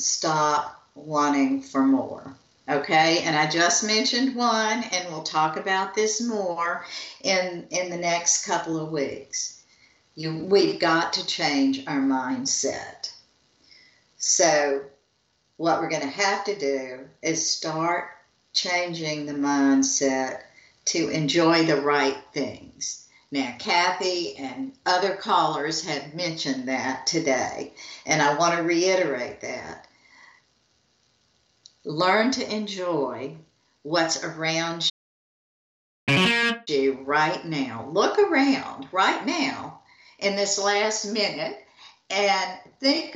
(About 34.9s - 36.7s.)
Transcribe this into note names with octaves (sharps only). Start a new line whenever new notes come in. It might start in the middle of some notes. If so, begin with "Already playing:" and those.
C#3
F#3
A#3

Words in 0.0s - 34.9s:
stop wanting for more. Okay, and I just mentioned one, and we'll talk about this more in in the next couple of weeks. You, we've got to change our mindset. So, what we're going to have to do is start changing the mindset to enjoy the right things. Now, Kathy and other callers have mentioned that today, and I want to reiterate that. Learn to enjoy what's around